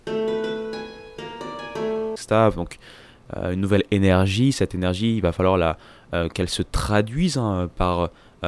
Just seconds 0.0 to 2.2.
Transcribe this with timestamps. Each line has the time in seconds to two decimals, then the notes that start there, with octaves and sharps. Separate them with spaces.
0.07 A3
0.28 B4
0.44 B4
0.73 G#5
1.18 A#3
1.41 D5
1.59 G#5
1.75 A3